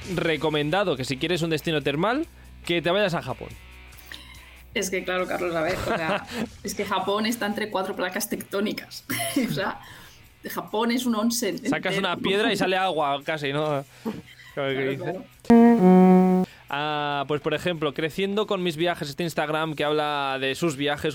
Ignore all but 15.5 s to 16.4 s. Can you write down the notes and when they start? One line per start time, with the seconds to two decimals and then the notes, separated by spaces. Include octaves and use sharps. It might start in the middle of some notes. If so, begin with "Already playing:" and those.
Already playing: A#3
15.82 F#3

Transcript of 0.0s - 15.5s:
recomendado que si quieres un destino termal, que te vayas a Japón. Es que, claro, Carlos, a ver, o sea, es que Japón está entre cuatro placas tectónicas. o sea, Japón es un onsen. Sacas entero. una piedra y sale agua casi, ¿no? Claro, claro.